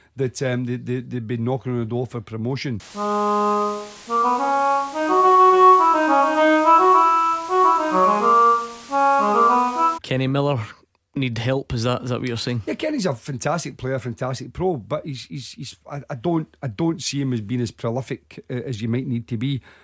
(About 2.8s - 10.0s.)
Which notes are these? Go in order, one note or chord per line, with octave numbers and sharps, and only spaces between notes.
G#3
A#3
B3
C#4
D#4
F#4
F#4
F#4
F#4
E4
D#4
C#4
D#4
D#4
E4
F#4
E4
F#4
E4
D#4
F#3
G#3
A#3
C#4
G#3
A#3
B3
E4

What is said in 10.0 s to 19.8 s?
Kenny Miller need help. Is that is that what you're saying? Yeah, Kenny's a fantastic player, fantastic pro, but he's he's, he's I, I don't I don't see him as being as prolific uh, as you might need to be,